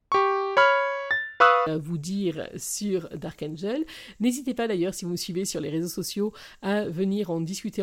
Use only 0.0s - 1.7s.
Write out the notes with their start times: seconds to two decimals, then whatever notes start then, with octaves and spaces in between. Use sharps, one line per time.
0.12 G4 C#6
0.57 C#5 B5 F6
1.11 A6
1.40 B4 F5 C#6 D#6 E6 F#6